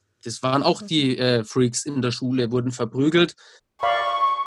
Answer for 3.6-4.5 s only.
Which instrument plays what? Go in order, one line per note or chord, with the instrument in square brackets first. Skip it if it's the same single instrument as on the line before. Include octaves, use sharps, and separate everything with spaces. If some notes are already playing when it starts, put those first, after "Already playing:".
[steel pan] D5 F5 B5 [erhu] C#6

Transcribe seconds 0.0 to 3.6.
Das waren auch die äh, Freaks in der Schule, wurden verprügelt,